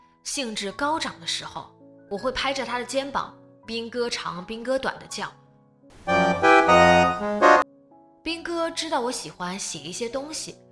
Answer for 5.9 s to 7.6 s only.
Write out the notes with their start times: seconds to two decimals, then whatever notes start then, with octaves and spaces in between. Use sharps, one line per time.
6.08 F#2 F3 D5 G5
6.43 E4 G4 B4 G5 G#5
6.68 F2 F3 D#5 F#5 A#5 D#6
7.20 G#3
7.42 D4 F4 F#4 C5 C#5 D#5